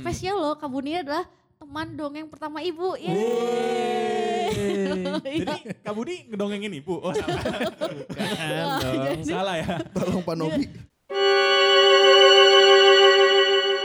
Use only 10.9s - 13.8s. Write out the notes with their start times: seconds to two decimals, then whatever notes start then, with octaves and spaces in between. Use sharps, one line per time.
11.14 G4 C#5 F#6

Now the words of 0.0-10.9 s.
spesial loh, Kak Budi adalah teman dongeng pertama ibu. Yeay. Yeay. Jadi Kak Budi ngedongengin ibu. Oh, salah. Wah, jadi- salah ya. Tolong Pak Nobi.